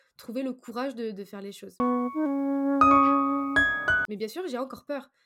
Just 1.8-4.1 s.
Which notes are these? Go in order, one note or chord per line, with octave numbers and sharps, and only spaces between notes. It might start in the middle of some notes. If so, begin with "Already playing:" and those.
Already playing: B3 C#6
D#4
C#4
D#6
C#6
G#6
F#6